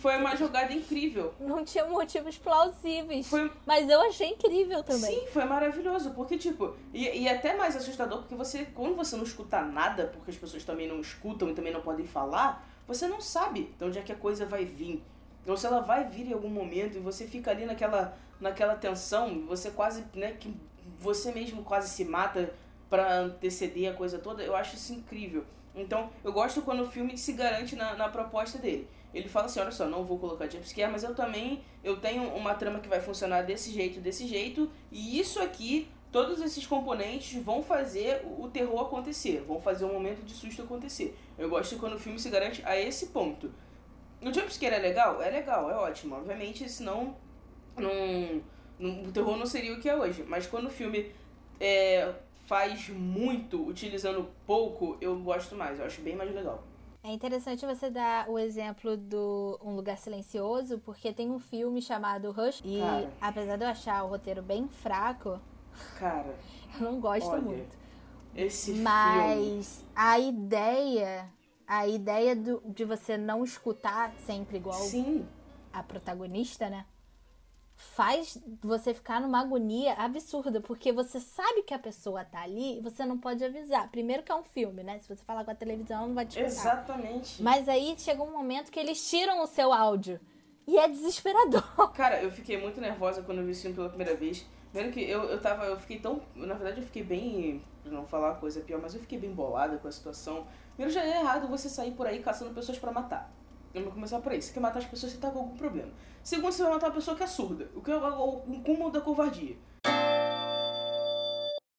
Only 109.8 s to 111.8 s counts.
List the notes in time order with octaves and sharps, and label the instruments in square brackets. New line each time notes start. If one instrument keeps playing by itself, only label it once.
[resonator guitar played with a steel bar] A#2 C4 D4 [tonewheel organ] D5